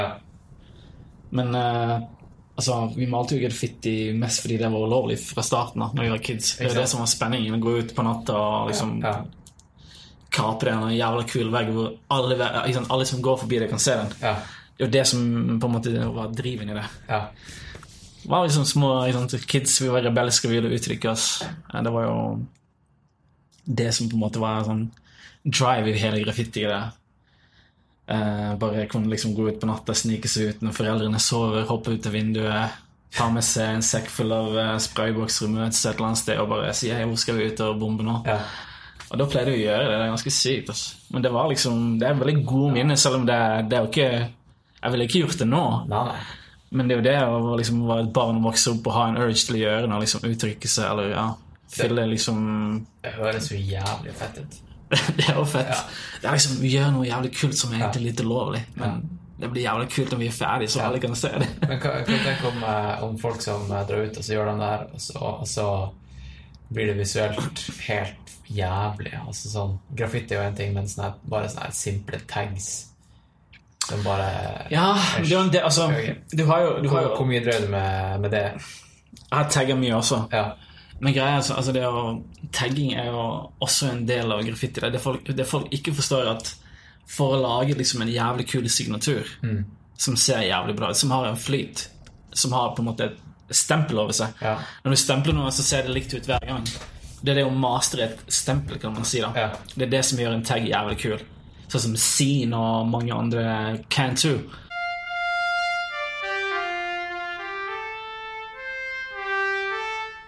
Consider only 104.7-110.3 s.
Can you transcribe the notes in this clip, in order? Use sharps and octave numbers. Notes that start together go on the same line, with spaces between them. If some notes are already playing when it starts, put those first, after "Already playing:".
Already playing: F5
F5
D5
G4
F4
F4
G4
A4
C5
G4
A4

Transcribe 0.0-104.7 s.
ja. Men eh, altså, vi malte jo graffiti mest fordi det var ulovlig fra starten av, når vi var kids. Det er det som var spenningen. Å gå ut på natta og liksom ja. Kape en jævla kul vegg hvor alle, liksom, alle som går forbi det, kan se den. ja. Det var det som på en måte var driven i det. ja. Det var liksom små liksom, kids, vi var rebelske, vi ville uttrykke oss. Eh, Det var jo det som på en måte var sånn drive i hele graffiti. Det. Eh, bare kunne liksom gå ut på natta, snike seg ut når foreldrene sover, hoppe ut av vinduet, ta med seg en sekk full av spraybokser og et eller annet sted og bare si hei, hvor skal vi ut og bombe nå? ja. Og da pleide vi å gjøre det. Det er ganske sykt. Altså. Men det var liksom Det er veldig gode minner, selv om det, det er jo ikke Jeg ville ikke gjort det nå. Nei, nei. Men det er jo det å liksom være et barn og vokse opp og ha en urge til å gjøre noe, liksom uttrykke seg, eller ja, fylle liksom Det høres jo jævlig fett ut. Det er jo fett. Ja. Det er liksom, Vi gjør noe jævlig kult som er egentlig litt ulovlig, men det blir jævlig kult når vi er ferdige, så Ja. alle kan se det. Men hva, hva tenker du om, eh, om folk som eh, drar ut og så gjør de der, og så, og så blir det visuelt helt jævlig? Altså sånn, Graffiti er jo en ting, men sånne, bare sånne simple tags som bare Ja, det, det, altså, du har jo, du har jo hvor mye drev du med, med det? Jeg har tagga mye også. Ja. Men greia altså, altså det å, tagging er jo også en del av graffiti. Det, folk, det folk ikke forstår, at for å lage liksom en jævlig kul signatur som ser jævlig bra ut, som har en flyt, som har på en måte et stempel over seg Ja. Når du stempler noe, så ser det likt ut hver gang. Det er det å mastre et stempel, kan man si. da Ja. Det er det som gjør en tag jævlig kul. Sånn som Scene og mange andre can too.